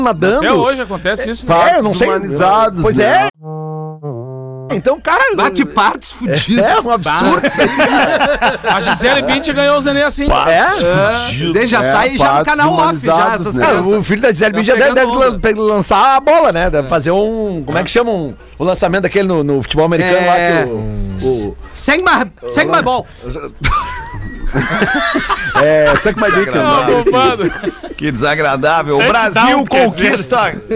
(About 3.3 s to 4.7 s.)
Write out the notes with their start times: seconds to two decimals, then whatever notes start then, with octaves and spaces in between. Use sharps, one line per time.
3.37 D#3
4.03 D3
4.14 A#2
4.25 C3